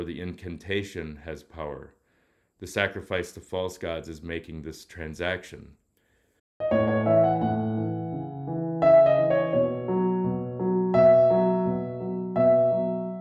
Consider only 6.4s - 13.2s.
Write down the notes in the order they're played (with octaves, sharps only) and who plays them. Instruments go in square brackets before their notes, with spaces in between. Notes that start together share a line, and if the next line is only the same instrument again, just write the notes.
[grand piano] D#5
A2 C#5
C#5
E3 E5
F#5
A2 F#5
E3
C#3
E3
C#3 E5
D#5
E3
C#5
B2 C#5
F#3
B2
F#3
B2 E5
F#3
B2
F#3
B2 E5
F#3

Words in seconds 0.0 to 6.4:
the incantation has power. The sacrifice to false gods is making this transaction.